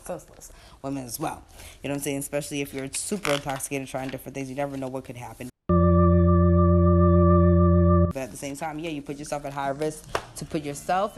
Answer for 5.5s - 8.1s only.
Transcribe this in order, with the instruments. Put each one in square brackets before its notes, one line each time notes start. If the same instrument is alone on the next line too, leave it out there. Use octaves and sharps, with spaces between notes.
[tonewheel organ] F2 F3 D5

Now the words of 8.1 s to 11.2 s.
But at the same time, yeah, you put yourself at high risk to put yourself